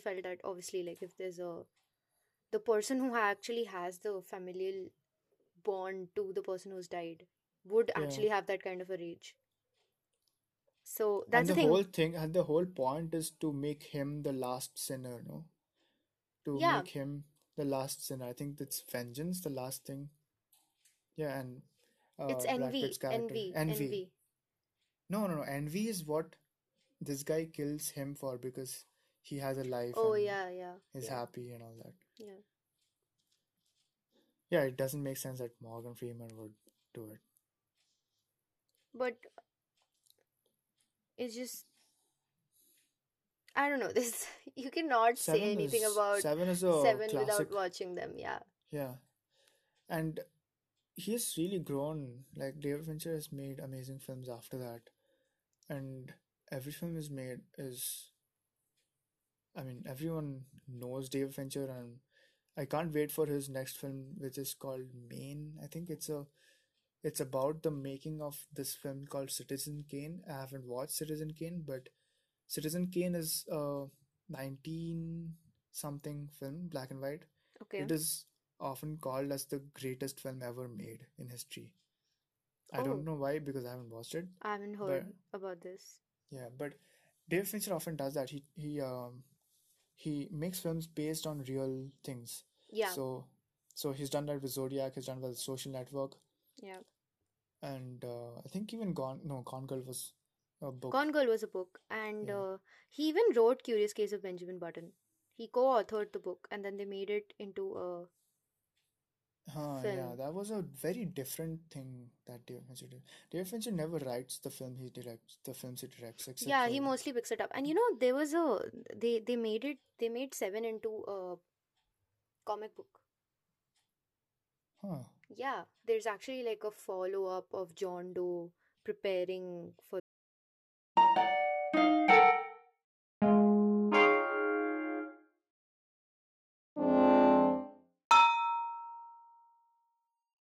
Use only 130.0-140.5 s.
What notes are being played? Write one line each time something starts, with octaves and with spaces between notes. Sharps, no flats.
A#5
D5 F#5
D#4 F5
A4 A#4 F#5 G5
G#3 F4
D#4 F4 G#4 C#5 F5 G5
F2 F3 G#3 C4 D4
A#5 E6